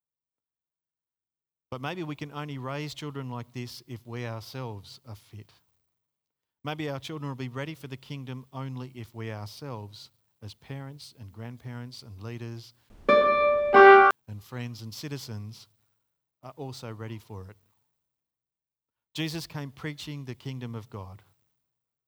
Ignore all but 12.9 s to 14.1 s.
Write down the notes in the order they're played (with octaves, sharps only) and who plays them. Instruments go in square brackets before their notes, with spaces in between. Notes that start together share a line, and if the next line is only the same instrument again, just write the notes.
[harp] D5
[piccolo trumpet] G4 [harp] F#5 C#6 F6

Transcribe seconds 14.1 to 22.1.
and friends and citizens, are also ready for it. Jesus came preaching the kingdom of God.